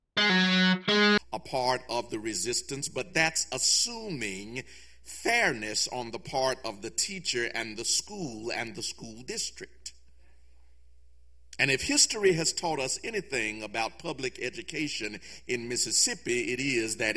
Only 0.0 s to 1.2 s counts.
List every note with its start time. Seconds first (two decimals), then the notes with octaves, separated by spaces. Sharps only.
0.17 G#3
0.29 F#3
0.89 G#3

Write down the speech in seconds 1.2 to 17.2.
a part of the resistance, but that's assuming fairness on the part of the teacher and the school and the school district. And if history has taught us anything about public education in Mississippi, it is that